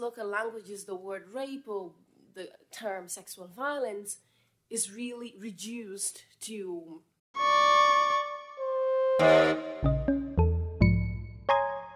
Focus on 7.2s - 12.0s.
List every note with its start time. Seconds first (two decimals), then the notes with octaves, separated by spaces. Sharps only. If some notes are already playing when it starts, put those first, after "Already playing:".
7.38 D5 C#6
8.59 C5
9.19 D#2
9.83 A#1 C#3 D#5
10.08 C#4
10.38 E2 A4
10.81 B1 G#2 F3 C#7
11.49 C#5 G#5 A#5 C6 D#6 G#6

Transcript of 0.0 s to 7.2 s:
local languages, the word rape or the term sexual violence is really reduced to